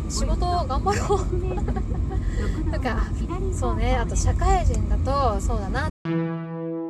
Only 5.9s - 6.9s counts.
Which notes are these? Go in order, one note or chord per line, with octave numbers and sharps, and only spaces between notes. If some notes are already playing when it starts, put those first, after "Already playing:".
E3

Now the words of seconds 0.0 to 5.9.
仕事頑張ろう。なんかそうね。あと社会人だとそうだな。